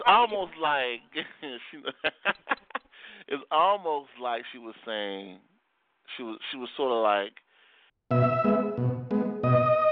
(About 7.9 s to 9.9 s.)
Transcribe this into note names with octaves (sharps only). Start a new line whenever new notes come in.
B2 E5
G#3 B3
B2
G#3 B3
B2 D#5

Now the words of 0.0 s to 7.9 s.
almost like she, it's almost like she was saying she was she was sort of like